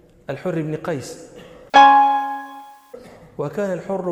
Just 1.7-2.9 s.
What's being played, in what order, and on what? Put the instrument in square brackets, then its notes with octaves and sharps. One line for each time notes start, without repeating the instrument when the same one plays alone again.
[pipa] C#4 C#5 G#5 C6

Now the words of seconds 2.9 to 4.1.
وكان الحر